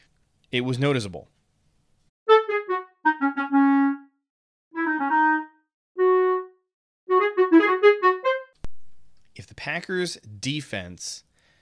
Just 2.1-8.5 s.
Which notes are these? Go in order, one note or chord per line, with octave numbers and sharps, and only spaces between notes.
A4
G#4
F#4
D#4
C#4
C#4
C#4
E4
D#4
C#4
D#4
F#4
F#4
G#4
F#4
E4
G#4
F#4
G#4
F#4
C5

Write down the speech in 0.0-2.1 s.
It was noticeable